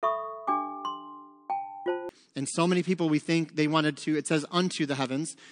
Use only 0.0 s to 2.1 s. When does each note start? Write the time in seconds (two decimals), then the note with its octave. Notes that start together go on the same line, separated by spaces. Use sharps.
0.03 A4 E5 B5 C#6 D#6
0.47 D4 G4 G5 G#5 D6
0.85 C6
1.50 G5 A5
1.86 F4 C5 A5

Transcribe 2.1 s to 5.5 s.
and so many people we think they wanted to, it says unto the heavens.